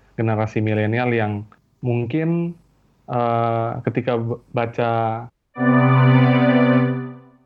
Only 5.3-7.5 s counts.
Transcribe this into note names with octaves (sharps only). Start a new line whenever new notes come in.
C3 B3 D5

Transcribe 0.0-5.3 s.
generasi milenial yang mungkin eh, ketika baca